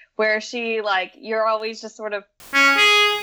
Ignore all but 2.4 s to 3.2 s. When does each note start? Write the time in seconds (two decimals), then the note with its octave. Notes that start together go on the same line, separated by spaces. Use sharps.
2.54 C#4
2.77 G#4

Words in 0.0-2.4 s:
where she like you're always just sort of